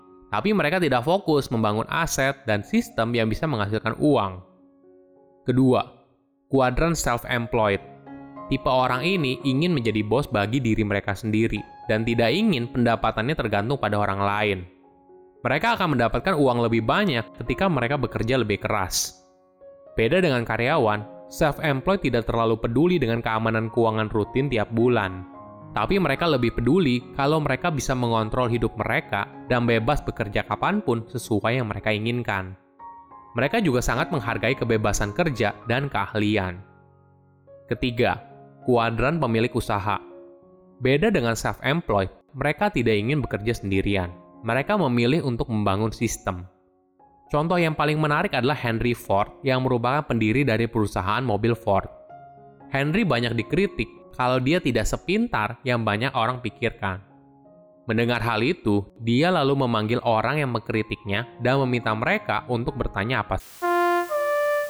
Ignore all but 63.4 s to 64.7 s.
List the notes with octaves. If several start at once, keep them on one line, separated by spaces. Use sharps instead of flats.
F4
D5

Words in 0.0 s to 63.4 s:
Tapi mereka tidak fokus membangun aset dan sistem yang bisa menghasilkan uang. Kedua, kuadran self-employed. Tipe orang ini ingin menjadi bos bagi diri mereka sendiri dan tidak ingin pendapatannya tergantung pada orang lain. Mereka akan mendapatkan uang lebih banyak ketika mereka bekerja lebih keras. Beda dengan karyawan, self-employed tidak terlalu peduli dengan keamanan keuangan rutin tiap bulan. Tapi mereka lebih peduli kalau mereka bisa mengontrol hidup mereka dan bebas bekerja kapan pun sesuai yang mereka inginkan. Mereka juga sangat menghargai kebebasan kerja dan keahlian. Ketiga, kuadran pemilik usaha. Beda dengan self-employed, mereka tidak ingin bekerja sendirian. Mereka memilih untuk membangun sistem, Contoh yang paling menarik adalah Henry Ford yang merupakan pendiri dari perusahaan mobil Ford. Henry banyak dikritik kalau dia tidak sepintar yang banyak orang pikirkan. Mendengar hal itu, dia lalu memanggil orang yang mengkritiknya dan meminta mereka untuk bertanya apa